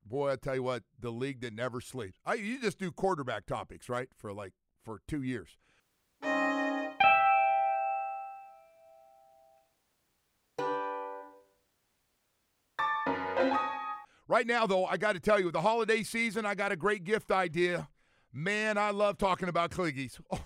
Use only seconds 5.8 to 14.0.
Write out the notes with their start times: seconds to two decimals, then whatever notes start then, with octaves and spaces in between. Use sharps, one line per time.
6.23 D#3 G3 C4 C#4 D#5
7.00 E5 G5
10.58 D4 G4 B4
12.79 A5 C#6 D6 A6
13.06 F#2 A#4 B4
13.37 C4 C#4 F4 B4 C5
13.51 G#5 A5 C#6 D#6 A#6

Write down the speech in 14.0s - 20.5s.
Right now, though, I got to tell you, the holiday season, I got a great gift idea. Man, I love talking about Kliggy's.